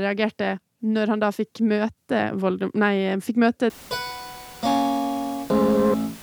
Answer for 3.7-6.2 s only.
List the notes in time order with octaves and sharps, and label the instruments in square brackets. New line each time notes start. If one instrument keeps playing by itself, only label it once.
[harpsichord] B4 F#5
A#3 C#4
[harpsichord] A1 [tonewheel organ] G#3 C5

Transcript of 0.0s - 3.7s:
reagerte når han da fikk møte Voldem Nei, fikk møte